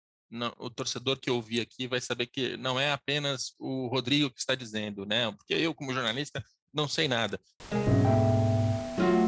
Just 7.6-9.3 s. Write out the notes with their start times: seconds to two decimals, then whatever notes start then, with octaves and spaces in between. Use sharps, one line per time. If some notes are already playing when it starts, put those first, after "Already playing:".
7.72 C3 G#3 A#4 G#5
7.87 G#2 B2 F#3 C4 C#4 E4 D#5
8.05 D2 B3 E5 G5
8.98 F#3 A3 F4 F#4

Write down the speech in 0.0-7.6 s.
não, o torcedor que ouvir aqui vai saber que não é apenas o Rodrigo que está dizendo, né? Porque eu, como jornalista, não sei nada.